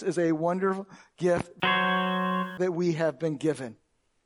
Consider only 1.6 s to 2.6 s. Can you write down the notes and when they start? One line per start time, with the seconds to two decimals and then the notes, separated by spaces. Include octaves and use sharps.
1.63 F#3 C5 C#5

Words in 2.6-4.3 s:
that we have been given.